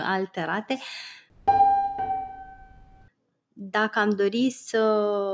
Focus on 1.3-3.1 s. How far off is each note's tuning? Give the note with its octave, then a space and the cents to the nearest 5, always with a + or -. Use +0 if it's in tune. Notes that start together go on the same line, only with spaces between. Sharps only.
G5 +20
G5 -40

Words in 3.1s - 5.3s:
dacă am dori să